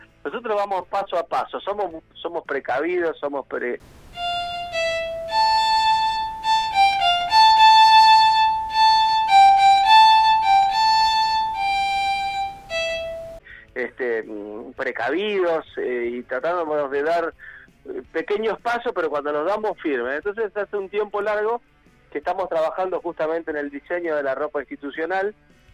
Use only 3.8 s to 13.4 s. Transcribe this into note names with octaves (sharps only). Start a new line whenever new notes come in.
F5
E5
A5
A5
G5
F5
A5
A5
A5
G5
G5
A5
G5
A5
G5
E5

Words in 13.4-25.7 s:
este, mm, precavidos eh, y tratamos de dar pequeños pasos, pero cuando nos damos firmes. Entonces hace un tiempo largo que estamos trabajando justamente en el diseño de la ropa institucional